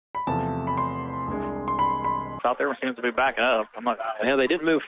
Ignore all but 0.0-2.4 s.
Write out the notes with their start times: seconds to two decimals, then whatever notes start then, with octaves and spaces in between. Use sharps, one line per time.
0.15 B5
0.27 E2 C3 F3 A3 A5
0.67 B5
0.78 C6
1.28 C2 C3 G#3 D4
1.68 C6
1.79 B5
2.04 B5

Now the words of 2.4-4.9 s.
South Dearborn seems to be backing up. I'm not. yeah, they didn't move